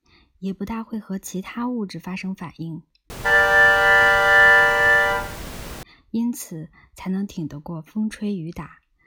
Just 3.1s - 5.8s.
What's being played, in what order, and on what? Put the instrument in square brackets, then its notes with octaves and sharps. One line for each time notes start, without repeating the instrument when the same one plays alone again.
[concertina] A#4 D5 G5 A5 B5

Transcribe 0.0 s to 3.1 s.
也不大会和其他物质发生反应。